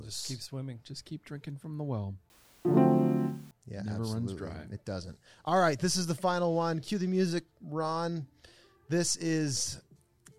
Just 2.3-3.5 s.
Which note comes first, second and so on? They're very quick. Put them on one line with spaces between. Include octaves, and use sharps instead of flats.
F3 D3 F#3 A3 C4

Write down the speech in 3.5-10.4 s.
Yeah, Never absolutely. runs dry. It doesn't. All right, this is the final one. Cue the music, Ron. This is